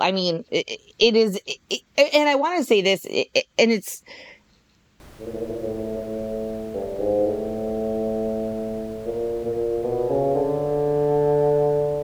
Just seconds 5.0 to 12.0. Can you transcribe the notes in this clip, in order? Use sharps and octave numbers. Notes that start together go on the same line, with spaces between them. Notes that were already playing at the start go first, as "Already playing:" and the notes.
A2
A#2
A2
A#2
A2
A#2
A2
A2
G2
G#2
A2
A#2
A#2
B2
C#3
D3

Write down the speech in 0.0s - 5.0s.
I mean it, it is it, and i want to say this and it's